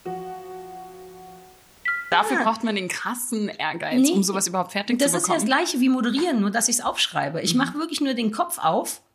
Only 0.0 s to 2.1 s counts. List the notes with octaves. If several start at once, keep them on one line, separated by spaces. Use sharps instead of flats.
F3 F#4
F6 B6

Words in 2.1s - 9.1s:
dafür braucht man den krassen Ehrgeiz, Nee. um sowas überhaupt fertig Das zu ist ja bekommen. das gleiche wie moderieren, nur dass ich es aufschreibe. Ich mache wirklich nur den Kopf auf